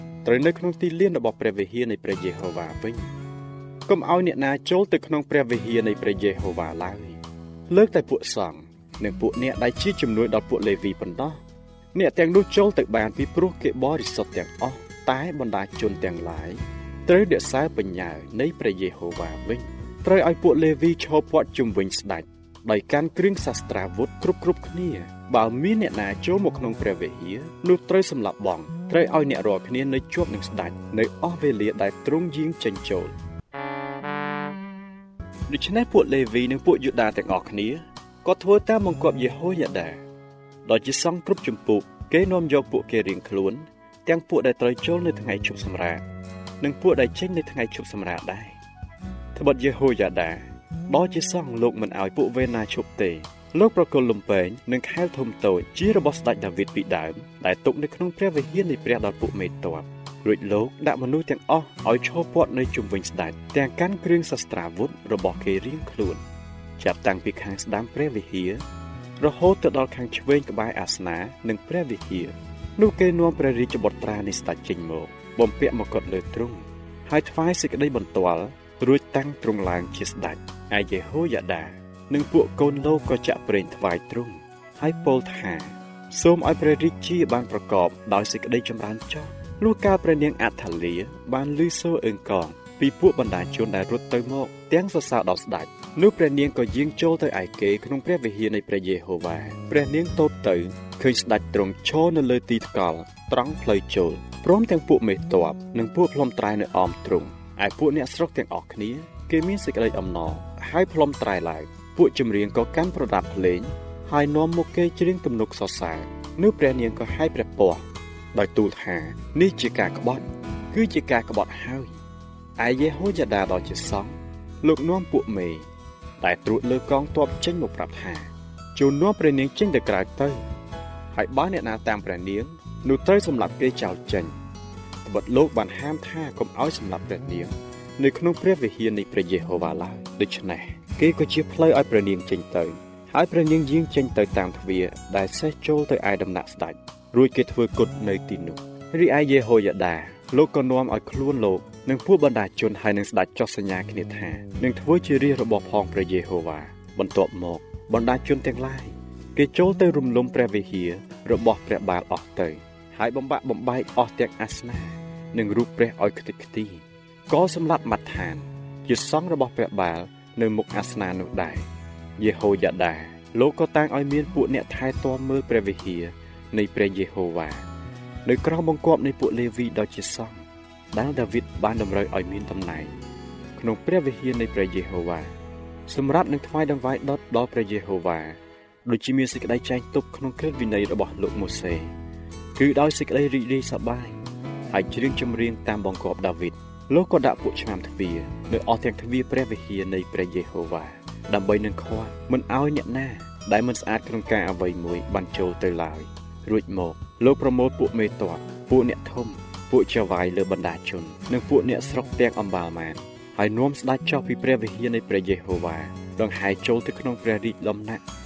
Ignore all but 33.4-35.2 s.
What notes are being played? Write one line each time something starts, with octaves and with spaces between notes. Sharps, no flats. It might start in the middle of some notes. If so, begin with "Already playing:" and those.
C#3 D4
D3 G3